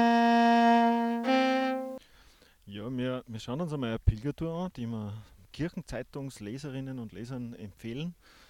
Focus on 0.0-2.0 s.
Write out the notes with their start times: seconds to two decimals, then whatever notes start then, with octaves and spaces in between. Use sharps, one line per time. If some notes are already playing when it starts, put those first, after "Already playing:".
Already playing: A#3
1.25 C4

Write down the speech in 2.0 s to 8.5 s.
Ja, wir, wir schauen uns einmal eine Pilgertour an, die wir Kirchenzeitungsleserinnen und Lesern empfehlen.